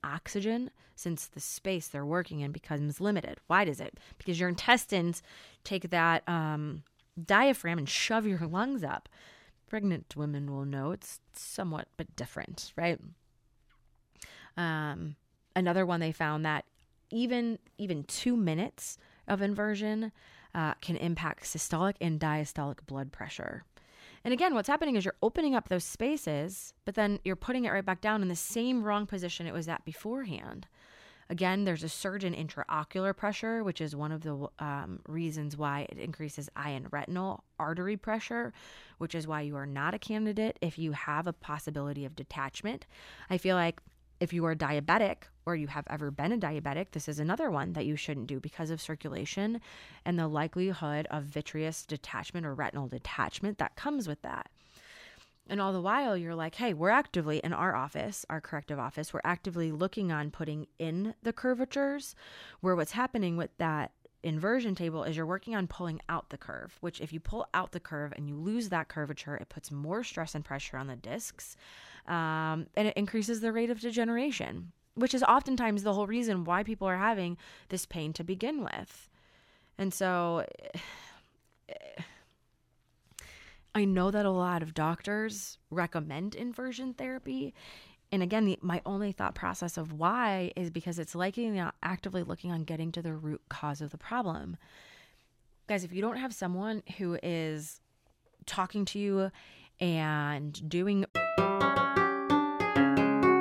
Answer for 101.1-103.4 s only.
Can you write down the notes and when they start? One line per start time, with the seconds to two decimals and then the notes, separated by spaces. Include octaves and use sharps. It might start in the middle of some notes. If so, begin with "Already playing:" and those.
101.15 E5
101.38 G3
101.60 C#4
101.76 C#4
101.96 G4
102.30 D4
102.60 G#4
102.76 C#3
102.97 G#3
103.23 F#4